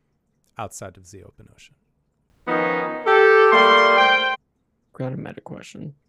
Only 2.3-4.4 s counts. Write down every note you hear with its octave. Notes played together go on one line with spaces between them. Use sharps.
D#3 F3 B3 C#4 D#4
G4 A4
G3 A3 A#3 C6
C5 G5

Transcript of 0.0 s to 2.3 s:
Outside of the open ocean.